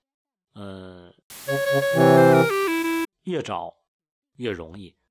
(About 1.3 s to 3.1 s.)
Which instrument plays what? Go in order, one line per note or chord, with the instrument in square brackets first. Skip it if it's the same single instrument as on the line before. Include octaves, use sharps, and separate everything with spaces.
[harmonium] C#3 [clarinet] C#5
[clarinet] C#5
[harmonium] C#3
[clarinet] C#5
[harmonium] C3 E3
[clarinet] C#5
C5
A#4
G4
E4
E4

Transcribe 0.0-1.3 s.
呃，